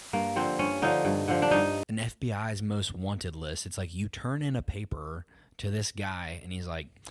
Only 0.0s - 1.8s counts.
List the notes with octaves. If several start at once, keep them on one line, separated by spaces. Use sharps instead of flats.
G2 A#3
D3 F3 C4
G2 C#4
D3 F3 D#4
G2
D3 F3
D4
G2 D#4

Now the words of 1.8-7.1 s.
an FBI's most wanted list. It's like you turn in a paper to this guy and he's like,